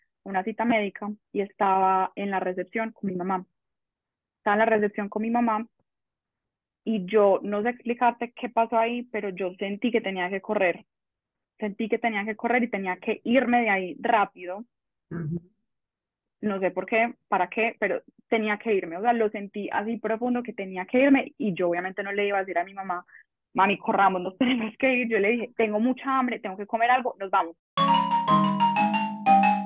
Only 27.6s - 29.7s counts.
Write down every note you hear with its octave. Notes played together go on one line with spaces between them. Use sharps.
F3 G#3 C#4 C#6
A#5
B5
A#5
D#3 G3 C4 D#4 C6
B5
A#5
G#3 C4 D#4 G#5
A5
G3 C4 D#4 G5
G#5